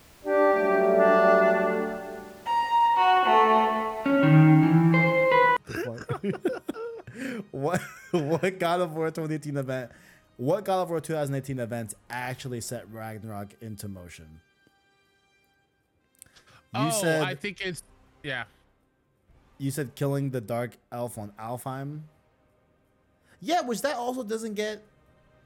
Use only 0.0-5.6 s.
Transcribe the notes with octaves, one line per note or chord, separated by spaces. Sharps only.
D4 G4
F#3 G3 A3
D4
A#5
F#4
A3
C#4
D#3
E3
C5
B4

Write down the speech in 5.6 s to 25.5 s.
What the fuck? what what God of War 2018 event? What God of War 2018 events actually set Ragnarok into motion? You oh, said I think it's yeah. you said killing the dark elf on Alfheim. Yeah, which that also doesn't get